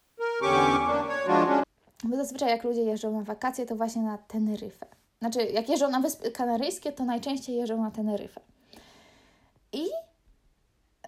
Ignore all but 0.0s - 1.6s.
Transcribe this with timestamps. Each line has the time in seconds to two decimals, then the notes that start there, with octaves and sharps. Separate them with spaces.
0.20 A#4
0.42 E2 D3 C#4 G4 C#6 D6
0.87 A#3 D4
1.08 C#5
1.27 F3 G#3 D4 F4 F#4
1.48 G#3 C#4 D4